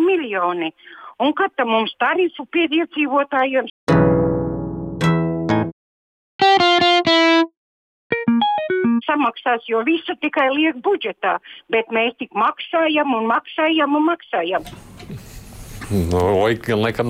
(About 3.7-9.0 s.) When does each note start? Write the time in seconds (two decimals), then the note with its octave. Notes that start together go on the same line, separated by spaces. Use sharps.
3.88 B1 G2 C#3 E3
5.01 E2 E5
5.49 A2 D#4 G#5
6.42 G4
6.60 F4
6.81 F4
7.07 E4
8.12 A#4
8.28 A#3
8.41 G#5
8.58 D#5
8.70 F#4
8.84 A#3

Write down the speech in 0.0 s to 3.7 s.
miljoni. Un kad mums tarifu piedzīvotājiem